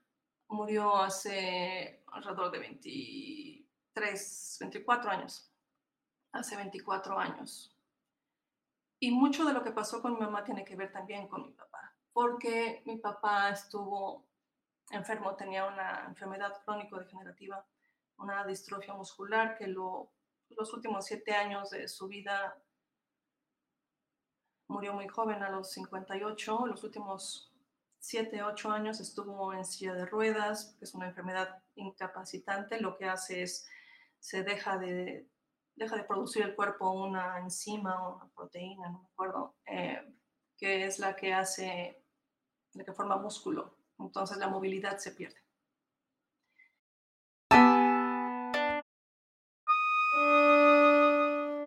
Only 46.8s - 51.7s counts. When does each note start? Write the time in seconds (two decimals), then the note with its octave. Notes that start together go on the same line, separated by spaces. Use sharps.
47.51 B3 G4 G#5 A5 E6
48.54 D4
49.69 D#6
50.18 D4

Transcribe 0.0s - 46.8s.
murió hace alrededor de 23, 24 años, hace 24 años. Y mucho de lo que pasó con mi mamá tiene que ver también con mi papá, porque mi papá estuvo enfermo, tenía una enfermedad crónico-degenerativa, una distrofia muscular que lo, los últimos siete años de su vida murió muy joven, a los 58, los últimos siete, ocho años estuvo en silla de ruedas, que es una enfermedad incapacitante, lo que hace es, se deja de, deja de producir el cuerpo una enzima o una proteína, no me acuerdo, eh, que es la que hace, la que forma músculo entonces la movilidad se pierde.